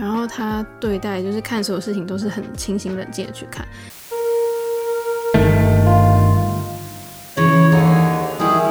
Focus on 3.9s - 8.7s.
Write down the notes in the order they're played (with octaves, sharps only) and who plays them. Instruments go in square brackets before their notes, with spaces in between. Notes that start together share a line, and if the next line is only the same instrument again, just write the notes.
[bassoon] A#4
[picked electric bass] G1 D#3 A3
[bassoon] F4
[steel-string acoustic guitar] C#3 E3 [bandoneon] C#5
[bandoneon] D#2 D3 [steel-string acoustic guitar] D#4 G#4
[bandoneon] D#3 G#4 [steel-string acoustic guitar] G3 E4